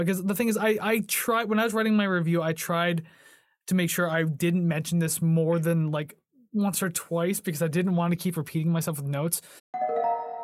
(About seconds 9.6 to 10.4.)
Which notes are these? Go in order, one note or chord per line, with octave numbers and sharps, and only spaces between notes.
F#5
D#5
A#4
F5
A#5